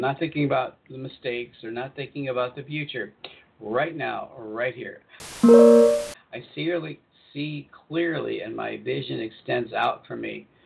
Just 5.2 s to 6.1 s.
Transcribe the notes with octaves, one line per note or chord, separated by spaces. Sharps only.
A#3
A#4
C#5
D5